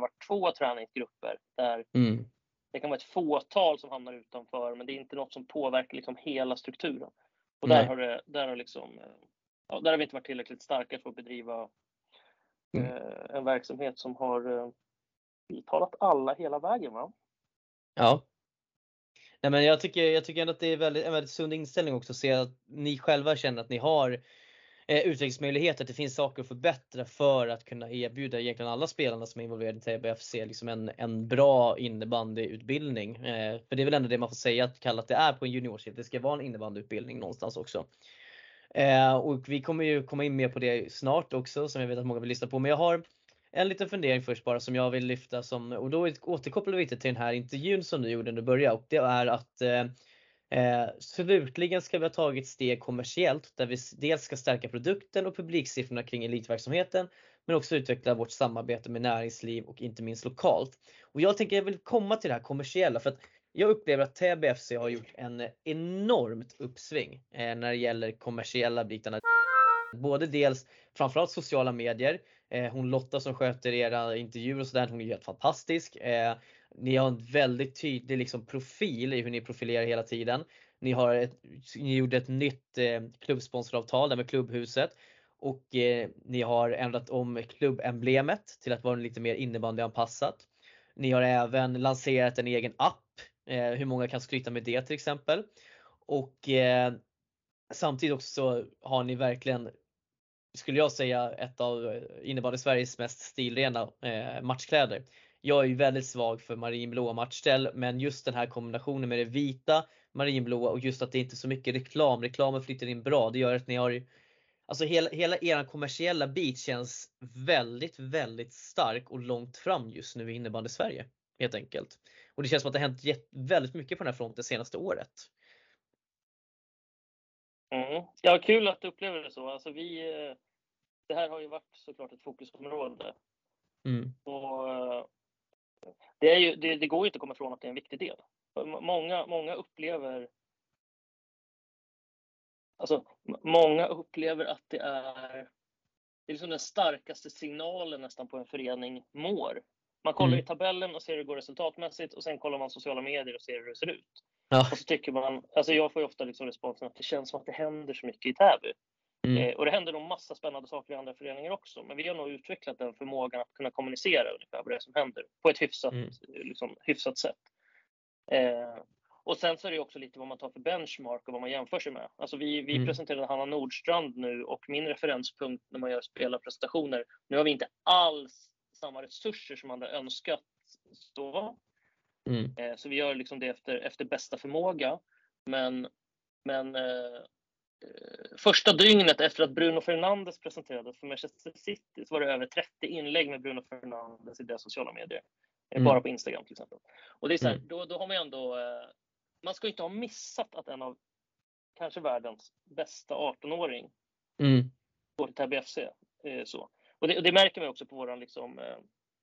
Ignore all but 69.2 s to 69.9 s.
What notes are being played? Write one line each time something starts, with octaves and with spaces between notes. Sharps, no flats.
A#4 F6
C5
E6
A#4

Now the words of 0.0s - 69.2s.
varit två träningsgrupper där mm. det kan vara ett fåtal som hamnar utanför men det är inte något som påverkar liksom hela strukturen. Och där har, det, där, har liksom, ja, där har vi inte varit tillräckligt starka för att bedriva mm. eh, en verksamhet som har eh, tilltalat alla hela vägen. Va? Ja. Nej, men jag, tycker, jag tycker ändå att det är väldigt, en väldigt sund inställning också att se att ni själva känner att ni har eh, utvecklingsmöjligheter, att det finns saker att förbättra för att kunna erbjuda egentligen alla spelarna som är involverade i TBFC liksom en, en bra innebandyutbildning. Eh, för det är väl ändå det man får säga att kalla att det är på en juniorsidan, det ska vara en innebandyutbildning någonstans också. Eh, och vi kommer ju komma in mer på det snart också som jag vet att många vill lyssna på men jag har en liten fundering först bara som jag vill lyfta som, och då återkopplar vi lite till den här intervjun som du gjorde när du började och det är att eh, Eh, slutligen ska vi ha tagit steg kommersiellt där vi dels ska stärka produkten och publiksiffrorna kring elitverksamheten men också utveckla vårt samarbete med näringsliv och inte minst lokalt. Och jag tänker jag vill komma till det här kommersiella för att jag upplever att TBFC har gjort en enormt uppsving eh, när det gäller kommersiella bitarna.